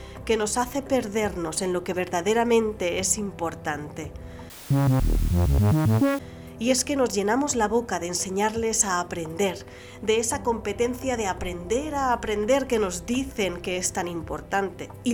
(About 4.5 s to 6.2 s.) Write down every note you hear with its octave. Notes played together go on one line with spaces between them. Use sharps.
C#3
C3
D#1
D#1
F2
C#2
G#2
D#3
A2
C#4